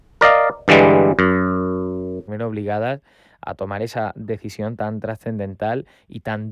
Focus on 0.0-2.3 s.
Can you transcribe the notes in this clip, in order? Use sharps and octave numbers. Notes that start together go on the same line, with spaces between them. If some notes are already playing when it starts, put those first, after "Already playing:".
A#4 D5 D#5 F5
G2 D3 E3 G3 G#3
F#2